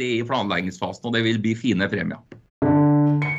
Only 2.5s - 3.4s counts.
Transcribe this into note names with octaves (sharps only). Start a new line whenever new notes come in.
D3
C#7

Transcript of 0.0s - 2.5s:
er i planleggingsfasen, og det vil bli fine premier.